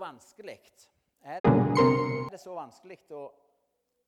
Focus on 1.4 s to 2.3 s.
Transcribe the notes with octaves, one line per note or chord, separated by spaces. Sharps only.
B2 D3 F#3 G3 A#3 G#4
C3 A#4 C6 C#7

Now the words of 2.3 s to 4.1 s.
det så vanskelig å